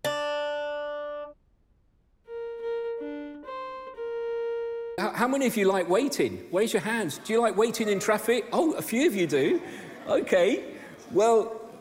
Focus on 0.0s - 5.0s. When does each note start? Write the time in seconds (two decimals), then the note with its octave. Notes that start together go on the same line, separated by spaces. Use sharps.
0.05 D4
2.27 A#4
2.62 A#4
2.98 D4
3.44 C5
3.95 A#4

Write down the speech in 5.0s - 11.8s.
How, how, many of you like waiting? Raise your hands. Do you like waiting in traffic? Oh, a few of you do. Okay. Well,